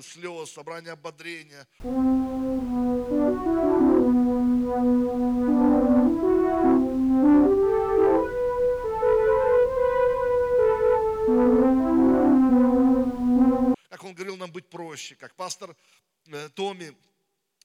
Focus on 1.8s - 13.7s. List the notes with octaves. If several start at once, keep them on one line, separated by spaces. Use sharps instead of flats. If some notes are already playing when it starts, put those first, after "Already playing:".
B3
C4
B3
B3
D4
F#4
E4
D4
C4
B3
B3
B3
D4
C4
C4
D4
E4
F#4
F#4
E4
C4
C4
D4
F#4
G4
G4
A4
A4
G4
E4
C5
B4
A4
B4
B4
C5
C5
B4
C5
B4
B4
A4
B3
C4
C4
E4
F#4
D4
F#4
C4
B3
B3
C4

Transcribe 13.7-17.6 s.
как он говорил нам быть проще, как пастор Томи